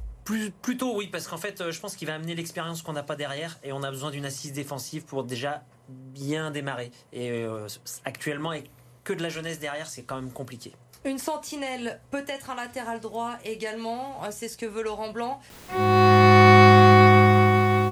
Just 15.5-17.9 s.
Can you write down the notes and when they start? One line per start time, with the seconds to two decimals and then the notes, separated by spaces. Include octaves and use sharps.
15.73 G#2 F#4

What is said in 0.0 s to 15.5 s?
Plus, plutôt oui, parce qu'en fait, je pense qu'il va amener l'expérience qu'on n'a pas derrière et on a besoin d'une assise défensive pour déjà bien démarrer. Et euh, actuellement, avec que de la jeunesse derrière, c'est quand même compliqué. Une sentinelle, peut-être un latéral droit également, euh, c'est ce que veut Laurent Blanc.